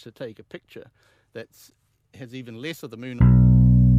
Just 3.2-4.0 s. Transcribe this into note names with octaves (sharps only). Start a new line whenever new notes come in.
B1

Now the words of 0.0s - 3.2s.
to take a picture that's has even less of the moon